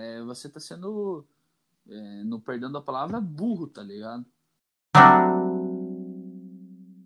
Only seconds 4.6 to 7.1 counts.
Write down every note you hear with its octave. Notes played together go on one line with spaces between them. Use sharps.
F#3 G3 A3 C4 D4 F#4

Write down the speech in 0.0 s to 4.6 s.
É, você tá sendo. É, não perdendo a palavra burro, tá ligado?